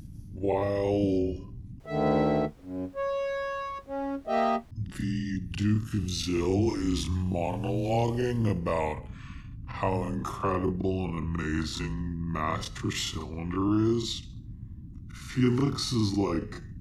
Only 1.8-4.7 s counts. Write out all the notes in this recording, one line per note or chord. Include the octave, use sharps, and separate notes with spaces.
D2 D3 D#3 E5
F#2
C#5
C#4
A#3 G4 D#5 E5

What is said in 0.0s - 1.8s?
while